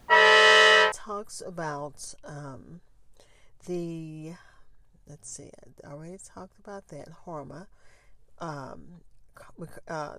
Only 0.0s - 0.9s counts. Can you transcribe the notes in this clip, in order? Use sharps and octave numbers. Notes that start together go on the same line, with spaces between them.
G3 A4 C5 D#5 B5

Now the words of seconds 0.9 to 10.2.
talks about um, the, let's see, I already talked about that, Hormah. Um, uh,